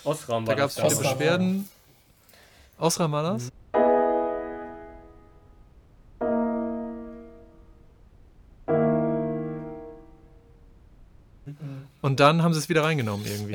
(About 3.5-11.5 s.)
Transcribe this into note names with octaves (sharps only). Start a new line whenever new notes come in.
B3 E4 G#4 D#5
A#3 E4 A#4 D#5
D#3 A#3 E4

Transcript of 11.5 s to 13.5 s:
Mhm. Und dann haben sie es wieder reingenommen irgendwie.